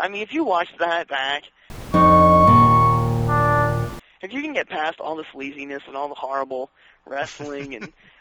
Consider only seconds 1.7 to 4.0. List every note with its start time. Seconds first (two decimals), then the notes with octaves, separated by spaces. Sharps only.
1.94 F2 D4 D#4 C#6
2.47 D#2 A#2
3.29 D4